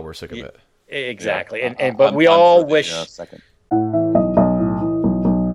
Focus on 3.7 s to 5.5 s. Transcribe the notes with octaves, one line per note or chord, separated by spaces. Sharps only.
A2 F#5
E3 E5
B1 D#5
B1 D#5
A2
E3
B1
B1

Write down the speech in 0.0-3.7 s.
we're sick of it. exactly. Yeah, and, and but I'm- we I'm all for the, wish, second.